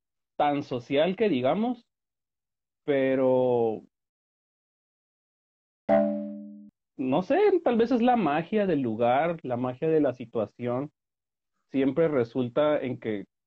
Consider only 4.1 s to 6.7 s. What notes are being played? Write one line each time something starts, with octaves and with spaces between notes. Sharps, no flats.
G#3 D4 D5 E5 G5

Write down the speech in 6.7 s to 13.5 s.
no sé, tal vez es la magia del lugar, la magia de la situación. Siempre resulta en que